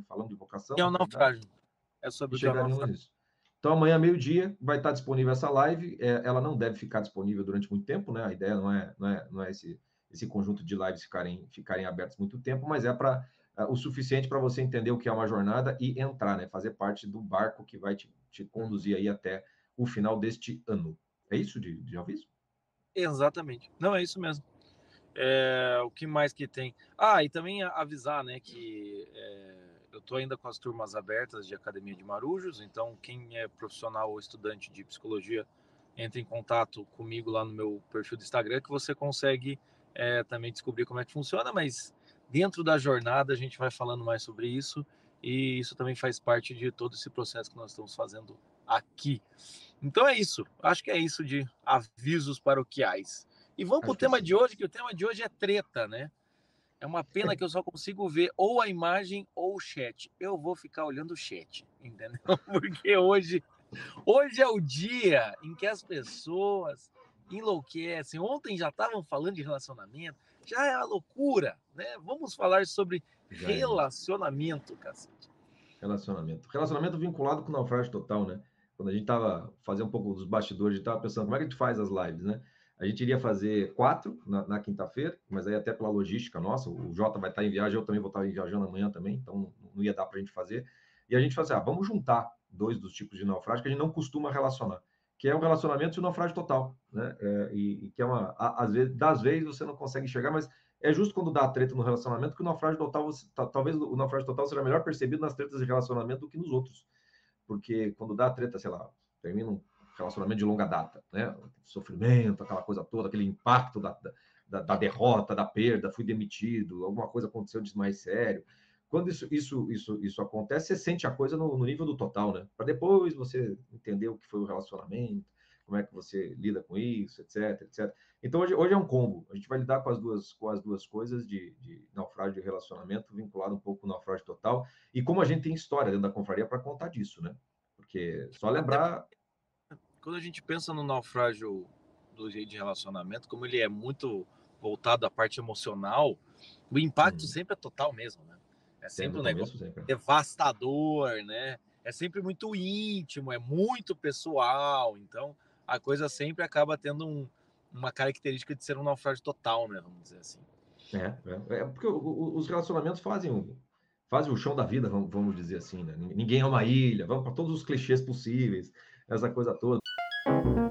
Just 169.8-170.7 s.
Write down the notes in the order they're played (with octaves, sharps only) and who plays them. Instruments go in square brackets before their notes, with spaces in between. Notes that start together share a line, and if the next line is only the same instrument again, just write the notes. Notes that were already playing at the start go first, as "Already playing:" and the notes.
[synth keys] F#6
F5
G#6
C#3 E3 G#3 C4 C#4
C2 B2 D3
A#3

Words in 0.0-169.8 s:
Falando de vocação. Que é o naufrágio. É sobre o que é o naufrágio. Então, amanhã, meio-dia, vai estar disponível essa live. É, ela não deve ficar disponível durante muito tempo, né? A ideia não é, não é, não é esse, esse conjunto de lives ficarem, ficarem abertos muito tempo, mas é para é, o suficiente para você entender o que é uma jornada e entrar, né? Fazer parte do barco que vai te, te conduzir aí até o final deste ano. É isso de, de aviso? Exatamente. Não, é isso mesmo. É, o que mais que tem? Ah, e também avisar, né, que é, eu estou ainda com as turmas abertas de Academia de Marujos, então quem é profissional ou estudante de psicologia, entre em contato comigo lá no meu perfil do Instagram, que você consegue é, também descobrir como é que funciona, mas dentro da jornada a gente vai falando mais sobre isso, e isso também faz parte de todo esse processo que nós estamos fazendo aqui. Então é isso, acho que é isso de avisos paroquiais. E vamos para o tema de hoje, que o tema de hoje é treta, né? É uma pena que eu só consigo ver ou a imagem ou o chat. Eu vou ficar olhando o chat, entendeu? Porque hoje, hoje é o dia em que as pessoas enlouquecem. Ontem já estavam falando de relacionamento, já é uma loucura, né? Vamos falar sobre já relacionamento, é. cacete. Relacionamento. Relacionamento vinculado com o naufrágio total, né? Quando a gente tava fazendo um pouco dos bastidores, a gente tava pensando como é que a gente faz as lives, né? A gente iria fazer quatro na, na quinta-feira, mas aí até pela logística nossa, o Jota vai estar em viagem, eu também vou estar viajando amanhã também, então não ia dar para a gente fazer. E a gente falou assim, ah, vamos juntar dois dos tipos de naufrágio que a gente não costuma relacionar, que é o relacionamento e o naufrágio total, né? É, e, e, que é uma, às vezes, das vezes você não consegue enxergar, mas é justo quando dá treta no relacionamento que o naufrágio total, você, talvez o naufrágio total seja melhor percebido nas tretas de relacionamento do que nos outros, porque quando dá treta, sei lá, termina um relacionamento de longa data, né? Sofrimento, aquela coisa toda, aquele impacto da, da, da, derrota, da perda, fui demitido, alguma coisa aconteceu de mais sério. Quando isso, isso, isso, isso acontece, você sente a coisa no, no nível do total, né? Para depois você entender o que foi o relacionamento, como é que você lida com isso, etc, etc. Então hoje, hoje é um combo. A gente vai lidar com as duas, com as duas coisas de, de naufrágio e relacionamento, vinculado um pouco com naufrágio total. E como a gente tem história dentro da confraria para contar disso, né? Porque só lembrar quando a gente pensa no naufrágio do jeito de relacionamento, como ele é muito voltado à parte emocional, o impacto hum. sempre é total mesmo, né? É sempre um negócio sempre. devastador, né? É sempre muito íntimo, é muito pessoal, então a coisa sempre acaba tendo um, uma característica de ser um naufrágio total, né? Vamos dizer assim. É, é, é porque o, o, os relacionamentos fazem fazem o chão da vida, vamos, vamos dizer assim, né? Ninguém é uma ilha, vamos para todos os clichês possíveis, essa coisa toda.